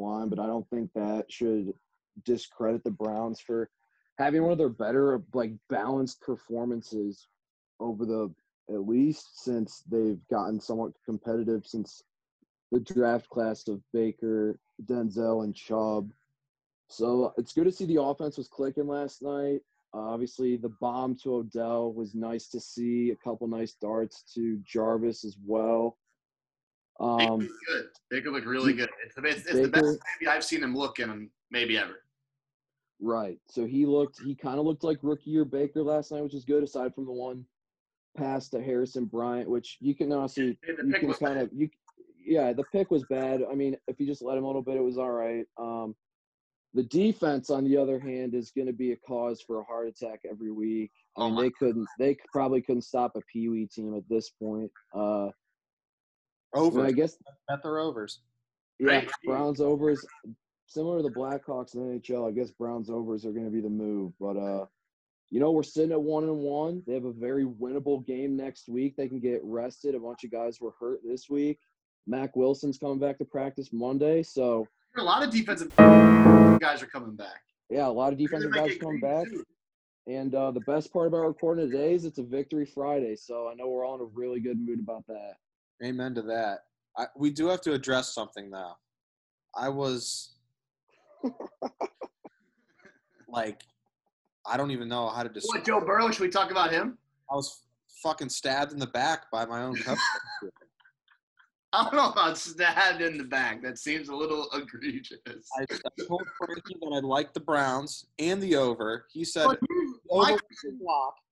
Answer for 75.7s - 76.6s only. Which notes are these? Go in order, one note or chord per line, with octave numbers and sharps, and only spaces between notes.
G#2 E3 A3 D#5
G#2 E3 A3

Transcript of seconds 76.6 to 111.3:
guys are coming back. Yeah, a lot of defensive guys coming back. too. And uh, the best part about recording today is it's a victory Friday, so I know we're all in a really good mood about that. Amen to that. I, we do have to address something though. I was like, I don't even know how to describe. What. Joe Burrow? Should we talk about him? I was fucking stabbed in the back by my own coach. I don't know about stabbed in the back. That seems a little egregious. I, I told Frankie that I liked the Browns and the over. He said here's over my, lock.